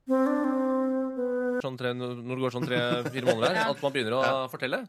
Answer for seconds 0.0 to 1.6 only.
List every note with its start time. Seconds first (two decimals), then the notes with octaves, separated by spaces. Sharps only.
0.08 C4
0.26 D4
0.44 C4
1.16 B3